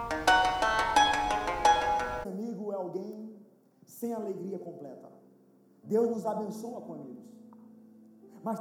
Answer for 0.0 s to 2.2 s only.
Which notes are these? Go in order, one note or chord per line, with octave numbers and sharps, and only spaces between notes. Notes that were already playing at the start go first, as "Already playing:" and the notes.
Already playing: A#3
D#3
F#3 F#5
F#3
A3
F#3
D3 G#5
D3
G#3
F3
B2 G#5
G3
B2